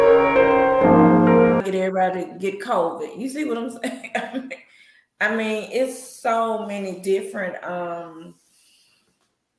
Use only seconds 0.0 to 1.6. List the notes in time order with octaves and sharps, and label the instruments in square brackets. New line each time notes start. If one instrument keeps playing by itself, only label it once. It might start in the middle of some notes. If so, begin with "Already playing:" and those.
Already playing: [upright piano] C#2 A#4 C#5
C5
G#2 F3 A#3 C5
A#4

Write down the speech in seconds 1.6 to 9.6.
to get everybody to get COVID. You see what I'm saying? I mean, I mean, it's so many different um